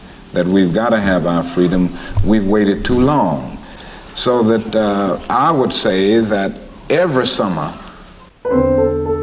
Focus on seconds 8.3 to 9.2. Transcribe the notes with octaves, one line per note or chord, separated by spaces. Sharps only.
B4
E2 D3 C4 C5
A4
A4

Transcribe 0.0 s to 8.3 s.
that we've got to have our freedom. We've waited too long. So that uh, I would say that every summer